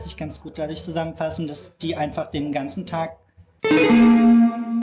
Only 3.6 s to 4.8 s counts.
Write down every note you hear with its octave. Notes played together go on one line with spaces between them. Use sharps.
A4
D#4
B4
G#4
A#3